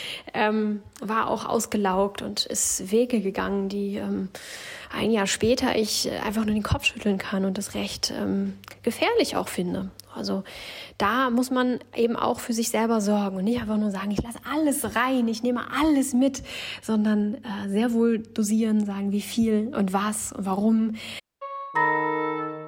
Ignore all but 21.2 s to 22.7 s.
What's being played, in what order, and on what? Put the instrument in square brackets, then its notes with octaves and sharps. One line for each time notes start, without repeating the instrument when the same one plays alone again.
[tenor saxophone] C#5
[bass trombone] D#3 [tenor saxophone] A4 [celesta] A#5 B5 A#6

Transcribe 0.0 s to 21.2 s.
ähm, war auch ausgelaugt und ist Wege gegangen, die ähm, ein Jahr später ich einfach nur den Kopf schütteln kann und das recht ähm, gefährlich auch finde. Also da muss man eben auch für sich selber sorgen und nicht einfach nur sagen, ich lasse alles rein, ich nehme alles mit, sondern äh, sehr wohl dosieren, sagen, wie viel und was und warum.